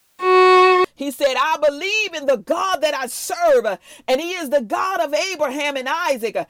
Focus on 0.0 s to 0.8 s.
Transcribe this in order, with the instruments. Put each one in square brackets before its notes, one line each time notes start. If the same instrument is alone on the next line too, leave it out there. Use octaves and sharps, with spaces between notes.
[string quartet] F#4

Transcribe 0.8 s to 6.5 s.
He said, I believe in the God that I serve. And he is the God of Abraham and Isaac.